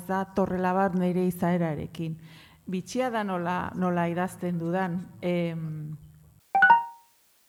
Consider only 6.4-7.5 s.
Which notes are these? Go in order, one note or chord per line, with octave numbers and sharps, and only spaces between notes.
G5
F#6
A#5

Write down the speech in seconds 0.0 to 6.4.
da torrela bat nire izaerarekin. Bitxia da nola, nola idazten dudan. E,